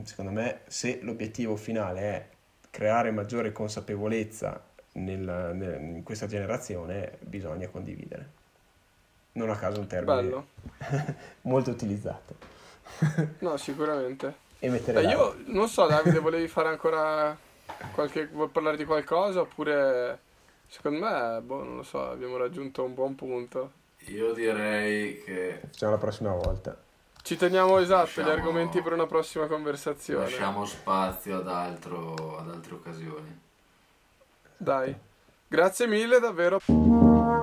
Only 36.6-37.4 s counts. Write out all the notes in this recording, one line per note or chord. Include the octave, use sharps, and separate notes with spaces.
D#2
D#2 A#3
D#2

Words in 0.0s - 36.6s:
secondo me se l'obiettivo finale è creare maggiore consapevolezza nel, nel, in questa generazione, bisogna condividere. Non a caso un termine molto utilizzato. no, sicuramente e mettere Beh, io non so Davide volevi fare ancora qualche vuoi parlare di qualcosa oppure secondo me boh non lo so abbiamo raggiunto un buon punto. Io direi che facciamo la prossima volta. Ci teniamo esatto lasciamo, gli argomenti per una prossima conversazione. Lasciamo spazio ad, altro, ad altre occasioni. Dai. Grazie mille davvero